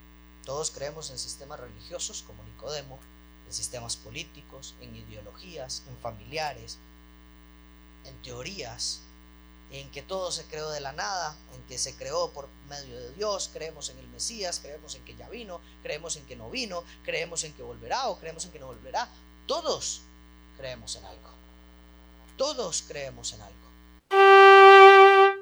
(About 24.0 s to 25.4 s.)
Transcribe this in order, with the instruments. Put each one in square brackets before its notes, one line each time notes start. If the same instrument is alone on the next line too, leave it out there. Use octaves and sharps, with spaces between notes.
[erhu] G4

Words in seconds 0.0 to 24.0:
Todos creemos en sistemas religiosos como Nicodemo, en sistemas políticos, en ideologías, en familiares, en teorías, en que todo se creó de la nada, en que se creó por medio de Dios, creemos en el Mesías, creemos en que ya vino, creemos en que no vino, creemos en que volverá o creemos en que no volverá. Todos creemos en algo. Todos creemos en algo.